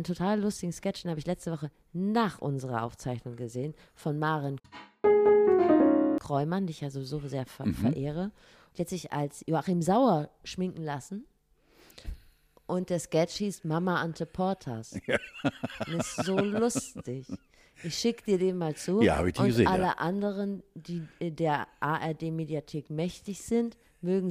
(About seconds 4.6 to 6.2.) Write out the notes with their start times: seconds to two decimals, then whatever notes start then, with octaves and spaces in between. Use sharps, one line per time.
5.04 G#4
5.26 G#4
5.47 F#4
5.59 F4
5.69 D#4
5.80 C#4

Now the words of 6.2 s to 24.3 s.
Kreumann, die ich ja sowieso sehr Mhm. ver verehre. Die hat sich als Joachim Sauer schminken lassen. Und der Sketch hieß Mama Ante Portas. Und ist so lustig. Ich schicke dir den mal zu. Ja, hab ich die Und gesehen, alle ja. anderen, die der ARD-Mediathek mächtig sind, mögen